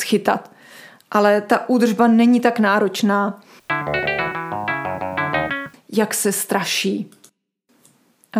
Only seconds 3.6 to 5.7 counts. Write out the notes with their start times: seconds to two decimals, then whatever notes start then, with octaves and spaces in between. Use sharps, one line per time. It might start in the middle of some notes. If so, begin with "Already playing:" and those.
3.70 D3 E4
3.87 D2
3.94 F#4
4.03 D2 G4
4.19 E3 F#4
4.35 E3
4.52 G#2
4.68 C#3 E4
4.85 F#2
5.01 F#2
5.17 D3 E4
5.33 D#2 D#4
5.51 C#4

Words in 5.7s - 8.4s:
jak se straší. A